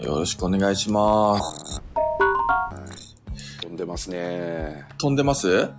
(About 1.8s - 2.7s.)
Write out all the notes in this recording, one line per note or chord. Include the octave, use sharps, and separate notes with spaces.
D#5 E5 A#5
G4 A#5 B5 C#6 F#6
A#5 C6
F5 F#5 A#5 C#6 F6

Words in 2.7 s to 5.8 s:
はい。飛んでますね。飛んでます？